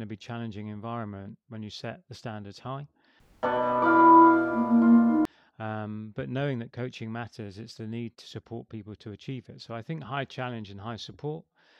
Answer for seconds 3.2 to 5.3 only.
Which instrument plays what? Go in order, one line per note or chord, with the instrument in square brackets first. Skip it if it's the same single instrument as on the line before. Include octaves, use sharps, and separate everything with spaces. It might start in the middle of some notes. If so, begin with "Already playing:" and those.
[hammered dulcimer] B2 D4 C#6
[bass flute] E4 [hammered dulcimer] F5 B5 D6
[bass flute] A#3
A#3
[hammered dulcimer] F4
[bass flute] D#4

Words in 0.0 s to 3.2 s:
to be challenging environment when you set the standards high.